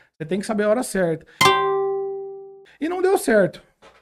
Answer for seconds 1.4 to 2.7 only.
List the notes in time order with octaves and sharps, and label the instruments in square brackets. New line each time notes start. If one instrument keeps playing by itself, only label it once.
[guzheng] G4 C6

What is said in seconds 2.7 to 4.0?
E não deu certo.